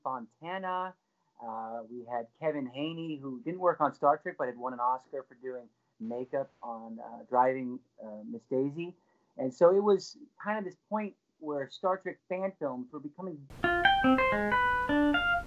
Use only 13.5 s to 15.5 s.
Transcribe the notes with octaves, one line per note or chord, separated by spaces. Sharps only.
F4
G5
C4
C5
G#3
B4
D4
F5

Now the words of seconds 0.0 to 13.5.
Fontana, uh, we had Kevin Haney, who didn't work on Star Trek, but had won an Oscar for doing makeup on uh, Driving uh, Miss Daisy. And so it was kind of this point where Star Trek fan films were becoming